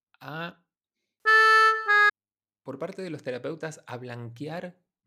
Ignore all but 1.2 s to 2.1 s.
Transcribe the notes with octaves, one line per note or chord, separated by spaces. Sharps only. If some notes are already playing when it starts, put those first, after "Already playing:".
A4
G#4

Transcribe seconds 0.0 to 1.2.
a,